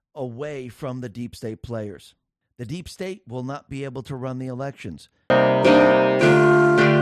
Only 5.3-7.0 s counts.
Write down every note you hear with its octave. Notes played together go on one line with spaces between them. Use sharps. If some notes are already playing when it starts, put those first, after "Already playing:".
Already playing: C3 G3 A#3 D#4
C3 G3 A#3 D4 D#4
D3 A3 D4 F4 G4
D3 A3 D4 G4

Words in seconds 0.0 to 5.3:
away from the deep state players. The deep state will not be able to run the elections.